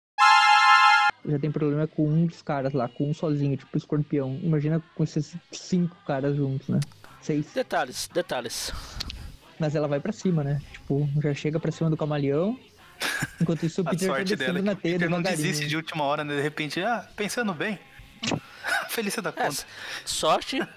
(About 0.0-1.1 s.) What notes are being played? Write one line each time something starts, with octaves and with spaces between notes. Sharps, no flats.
G#5 A5 C6 E6 F6